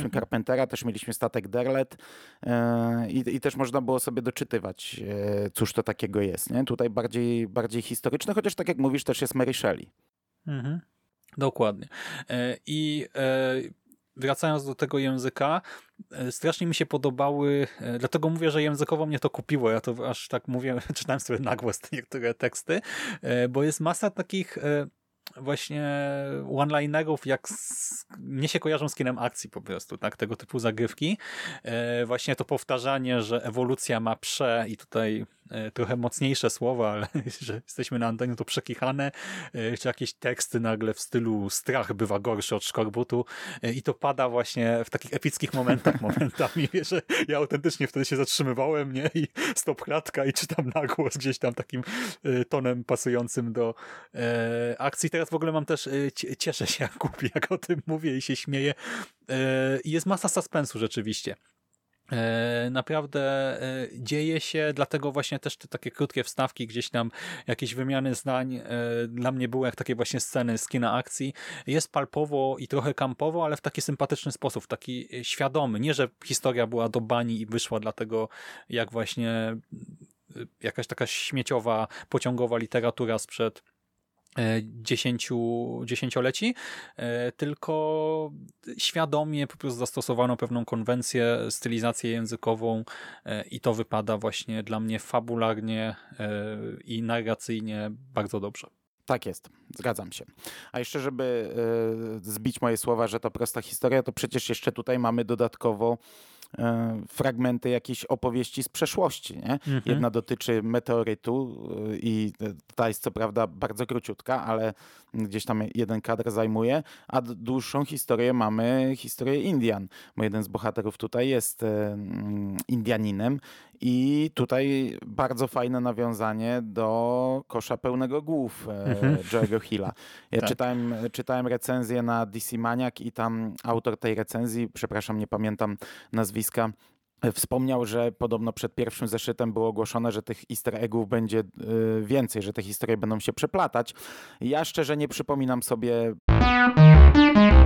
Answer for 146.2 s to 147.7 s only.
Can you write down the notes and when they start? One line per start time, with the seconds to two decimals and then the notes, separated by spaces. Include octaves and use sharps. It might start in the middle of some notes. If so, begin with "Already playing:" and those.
146.28 A1
146.41 B3
146.77 D#3
146.94 C#2
147.15 D4
147.35 G#3
147.51 C2